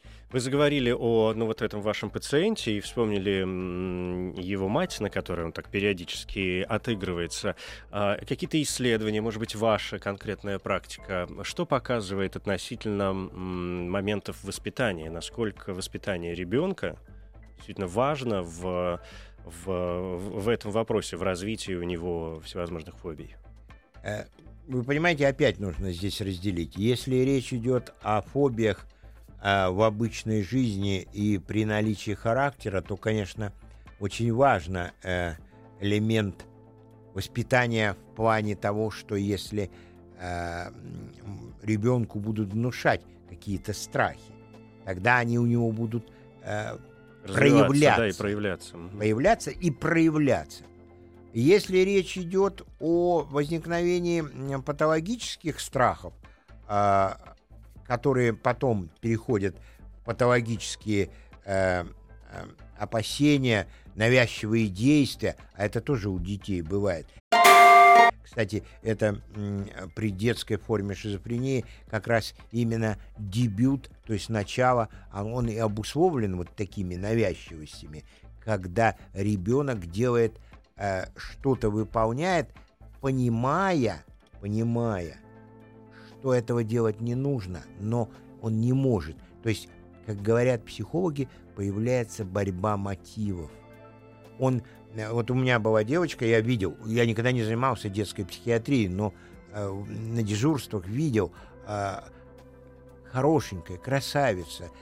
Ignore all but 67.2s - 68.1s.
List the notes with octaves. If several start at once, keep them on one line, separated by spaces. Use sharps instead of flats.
F5 A#5 C6
G4 F5
A#4 A#5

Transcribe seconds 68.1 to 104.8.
Кстати, это при детской форме шизофрении как раз именно дебют, то есть начало, а он и обусловлен вот такими навязчивостями, когда ребенок делает э, что-то, выполняет, понимая, понимая, что этого делать не нужно, но он не может. То есть, как говорят психологи, появляется борьба мотивов. Он, э, вот у меня была девочка, я видел, я никогда не занимался детской психиатрией, но э, на дежурствах видел э, хорошенькая, красавица